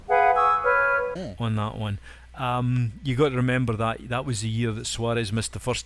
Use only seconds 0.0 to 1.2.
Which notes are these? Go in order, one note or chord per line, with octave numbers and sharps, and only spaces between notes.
G#4 B4 F5 F#5
G#5 C#6 D#6 E6
B4 C#5 F6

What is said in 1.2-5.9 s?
on that one. Um, you got to remember that that was the year that Suarez missed the first